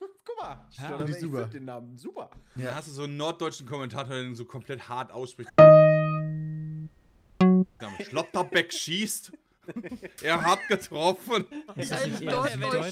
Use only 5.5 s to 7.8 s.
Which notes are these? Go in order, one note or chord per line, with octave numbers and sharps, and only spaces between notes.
D#3 D#5
F#3